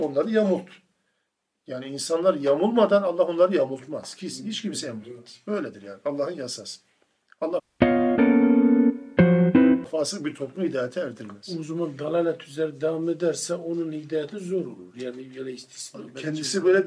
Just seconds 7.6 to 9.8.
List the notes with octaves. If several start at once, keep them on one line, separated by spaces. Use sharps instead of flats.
B3 F4 C#5 D#5 F5
A#3 B3 C#4 A4 A#4
F3 F#3 F#4 C5
C4 D#4 E4 B4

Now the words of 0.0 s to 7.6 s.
da onları yamulttu. Yani insanlar yamulmadan Allah onları yamultmaz. Hiç, hiç kimse yamultmaz. Böyledir yani. Allah'ın yasası. Allah